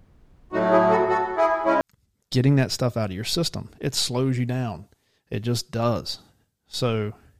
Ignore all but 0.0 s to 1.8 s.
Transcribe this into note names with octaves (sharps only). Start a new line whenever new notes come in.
A2 F#3 A3 D#4 F#4
E4 G#4
F#4 A4
F#4 A4
E4 G#4
C#3 G#3 C#4 E4